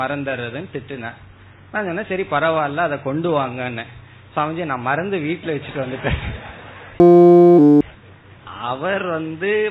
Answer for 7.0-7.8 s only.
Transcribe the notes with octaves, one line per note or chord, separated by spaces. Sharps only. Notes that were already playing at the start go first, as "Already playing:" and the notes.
Already playing: F3
D3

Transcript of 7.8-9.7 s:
அவர் வந்து